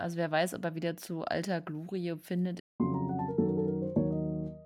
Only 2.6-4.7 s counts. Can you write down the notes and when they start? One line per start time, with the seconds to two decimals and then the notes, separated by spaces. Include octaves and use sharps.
2.80 F2 C#3 F#3 C6
2.94 A#5
3.09 F#5
3.19 A5
3.28 A#4
3.38 F#2 D#3 F#3 A4
3.47 A#4
3.57 A4
3.67 A#4
3.82 C5
3.96 D#2 D#3 F#3 C#5
4.11 D#5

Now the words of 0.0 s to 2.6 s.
Also wer weiß, ob er wieder zu alter Glorie findet.